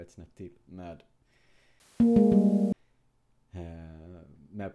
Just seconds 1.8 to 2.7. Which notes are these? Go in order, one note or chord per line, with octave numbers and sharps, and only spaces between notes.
A#3
G#3
G3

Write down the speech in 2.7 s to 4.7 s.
eh, med